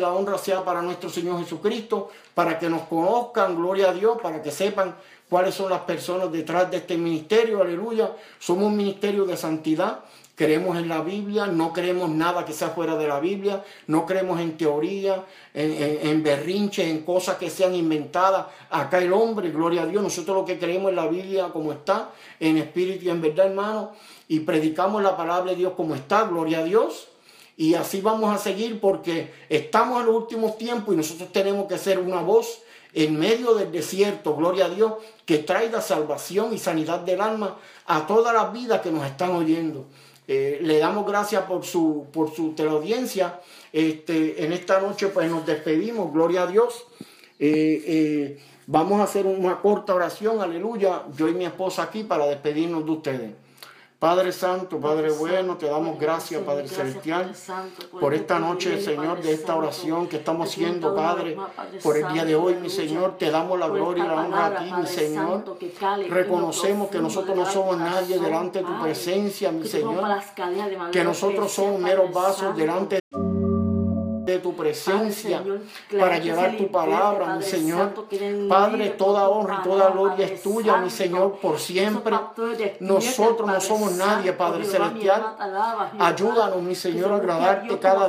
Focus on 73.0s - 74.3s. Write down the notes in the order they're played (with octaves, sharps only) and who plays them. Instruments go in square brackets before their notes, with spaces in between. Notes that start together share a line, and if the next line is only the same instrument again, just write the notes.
[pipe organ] F#2 F#3 A3 G4